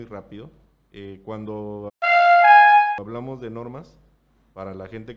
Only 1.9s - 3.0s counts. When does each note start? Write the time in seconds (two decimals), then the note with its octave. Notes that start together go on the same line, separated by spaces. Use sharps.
2.03 F5
2.43 G#5